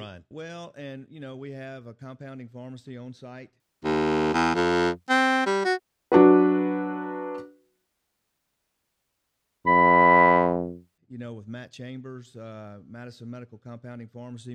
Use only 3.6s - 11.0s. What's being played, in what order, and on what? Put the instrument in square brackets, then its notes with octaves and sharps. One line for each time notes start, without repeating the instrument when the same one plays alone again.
[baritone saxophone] D#2
E2
F2
C4
G3
F#4
[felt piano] F#3 D4 F#4 B4
[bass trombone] F2 [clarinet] B5